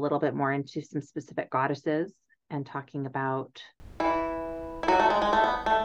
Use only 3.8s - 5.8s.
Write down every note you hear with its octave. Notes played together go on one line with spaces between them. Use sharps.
E3 E4
E4
F#3 F#4
A3
G#3
G#3
A3
B3
A3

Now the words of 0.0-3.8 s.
little bit more into some specific goddesses and talking about